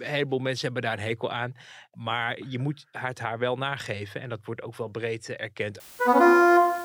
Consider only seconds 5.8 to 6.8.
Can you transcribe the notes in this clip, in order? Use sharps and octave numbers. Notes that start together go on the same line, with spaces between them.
B4
B3
C#4
F4